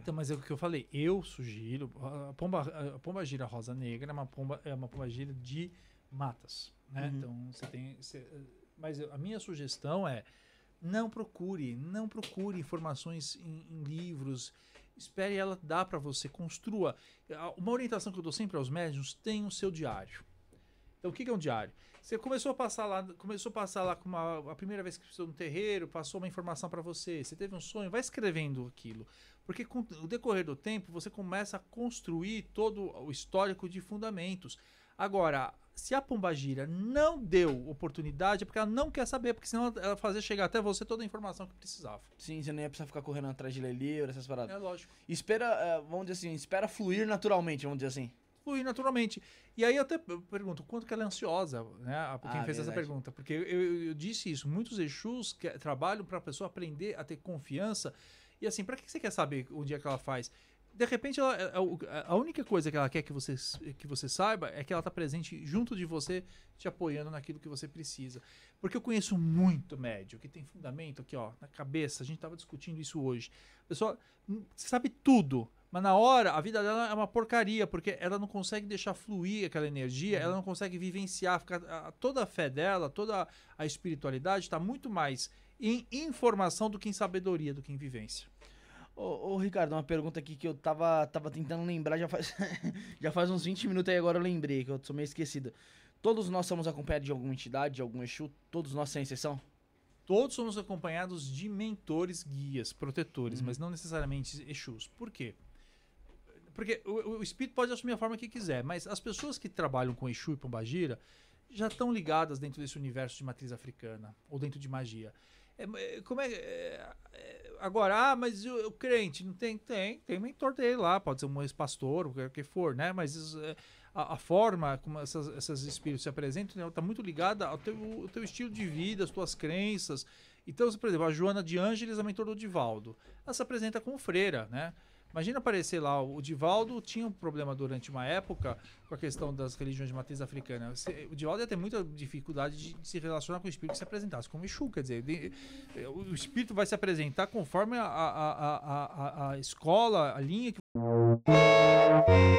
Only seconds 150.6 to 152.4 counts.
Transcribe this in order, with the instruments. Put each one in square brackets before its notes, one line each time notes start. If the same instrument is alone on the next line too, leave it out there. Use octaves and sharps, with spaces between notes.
[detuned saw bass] A#2
[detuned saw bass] D#3 [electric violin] A4 C#5 [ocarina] E5
[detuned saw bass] F#2 [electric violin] A#4 C5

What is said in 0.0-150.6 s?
Então, mas é o que eu falei. Eu sugiro. A pomba, a pomba gira rosa negra é uma pomba, é uma pomba gira de matas. Né? Uhum. Então, você tem. você- mas a minha sugestão é. Não procure, não procure informações em, em livros. Espere ela dar para você, construa. Uma orientação que eu dou sempre aos médiums: tem o seu diário. Então, o que é um diário? Você começou a passar lá, começou a passar lá com uma, a primeira vez que precisou no terreiro, passou uma informação para você, você teve um sonho, vai escrevendo aquilo. Porque com o decorrer do tempo, você começa a construir todo o histórico de fundamentos. Agora, se a Pombagira não deu oportunidade, é porque ela não quer saber, porque senão ela fazer chegar até você toda a informação que precisava. Sim, você não ia precisar ficar correndo atrás de ler livro, essas paradas. É lógico. Espera, é, vamos dizer assim, espera fluir naturalmente, vamos dizer assim. Fluir naturalmente. E aí eu até pergunto, quanto que ela é ansiosa, né? a- Quem Ah, fez essa verdade. pergunta. Porque eu, eu- disse isso, muitos Exus que, trabalham para a pessoa aprender a ter confiança. E assim, para que você quer saber onde é que ela faz? De repente, ela- é- é o- a única coisa que ela quer que você, que você saiba é que ela está presente junto de você, te apoiando naquilo que você precisa. Porque eu conheço muito médio, que tem fundamento aqui, ó, na cabeça. A gente estava discutindo isso hoje. A pessoa hum, sabe tudo, mas na hora a vida dela é uma porcaria, porque ela não consegue deixar fluir aquela energia, ela não consegue vivenciar. Fica, a- toda a fé dela, toda a espiritualidade está muito mais em informação do que em sabedoria, do que em vivência. Ô, ô, Ricardo, uma pergunta aqui que eu tava, tava tentando lembrar já faz, já faz uns 20 minutos aí, agora eu lembrei, que eu sou meio esquecido. Todos nós somos acompanhados de alguma entidade, de algum Exu? Todos nós sem exceção? Todos somos acompanhados de mentores, guias, protetores, mas não necessariamente Exus. Por quê? Porque o, o espírito pode assumir a forma que quiser, mas as pessoas que trabalham com Exu e Pombagira já estão ligadas dentro desse universo de matriz africana ou dentro de magia. É, é, como é, é, é, agora, ah, mas o, o crente não tem, tem, tem mentor dele lá, pode ser um ex-pastor, o que- for, né? Mas é, a, a forma como essas, esses espíritos se apresentam está muito ligada ao teu, teu estilo de vida, às tuas crenças. Então, por exemplo, a Joana de Ângeles é a mentor do Divaldo. Ela se apresenta como freira, né? Imagina aparecer lá, o Divaldo tinha um problema durante uma época com a questão das religiões de matriz africana. O Divaldo ia ter muita dificuldade de se relacionar com o espírito que se apresentasse como Exu, quer dizer, de- o espírito vai se apresentar conforme a, a, a, a, a escola, a linha que